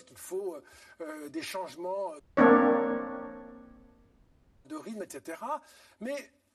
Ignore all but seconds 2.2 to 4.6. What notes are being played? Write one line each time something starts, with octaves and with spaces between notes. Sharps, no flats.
A#3 C4 D4 C#5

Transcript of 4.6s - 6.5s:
de rythme, etc. Mais